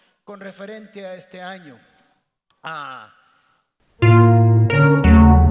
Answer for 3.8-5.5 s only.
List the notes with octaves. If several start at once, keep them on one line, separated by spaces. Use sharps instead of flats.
A2 A#3 F4
D3 C#4 A#4
D#2 C#3 F#3 A3